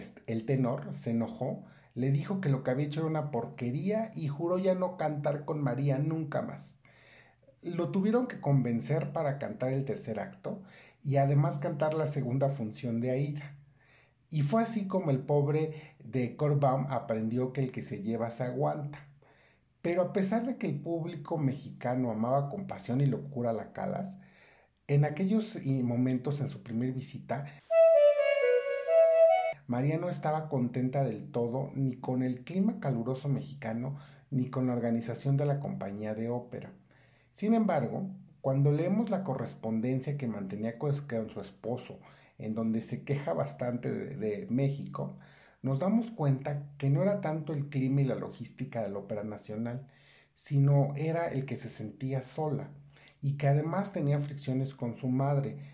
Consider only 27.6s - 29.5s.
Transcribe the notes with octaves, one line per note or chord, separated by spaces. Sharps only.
E5
D5
C#5
B4
C#5
E5
E5
F#5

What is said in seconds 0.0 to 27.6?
el tenor, se enojó, le dijo que lo que había hecho era una porquería y juró ya no cantar con María nunca más. Lo tuvieron que convencer para cantar el tercer acto y además cantar la segunda función de Aida. Y fue así como el pobre de Corbaum aprendió que el que se lleva se aguanta. Pero a pesar de que el público mexicano amaba con pasión y locura a la Calas, en aquellos momentos, en su primer visita,